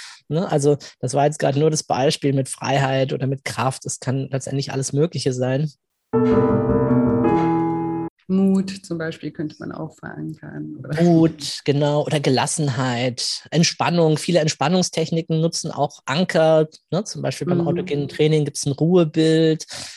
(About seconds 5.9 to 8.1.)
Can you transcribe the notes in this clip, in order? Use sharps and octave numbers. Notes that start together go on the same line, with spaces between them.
B2 A4
C2
C2
C2
B2
C2
E3 G#4